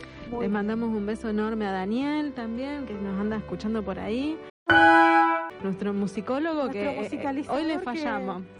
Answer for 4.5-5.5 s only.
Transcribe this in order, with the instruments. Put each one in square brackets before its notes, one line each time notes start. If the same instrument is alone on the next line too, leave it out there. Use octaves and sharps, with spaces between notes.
[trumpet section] E4 [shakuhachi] G#5 [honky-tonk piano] F#6